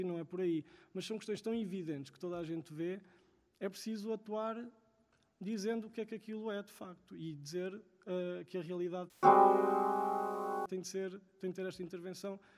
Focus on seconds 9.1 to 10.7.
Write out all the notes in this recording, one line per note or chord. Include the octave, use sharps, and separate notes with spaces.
G3 G#3 C4 F#4